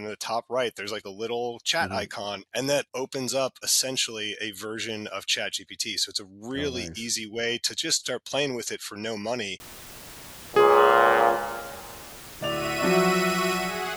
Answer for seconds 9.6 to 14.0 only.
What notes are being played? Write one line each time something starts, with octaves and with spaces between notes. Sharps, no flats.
C#2 A#2 G#4
D1 F#4 D5 E5 D#7 F7
F3 F#3 D5
G#4 F#5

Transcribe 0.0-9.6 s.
And in the top right, there's like a little chat mm-hmm. icon, and that opens up essentially a version of ChatGPT. So it's a really oh, nice. easy way to just start playing with it for no money.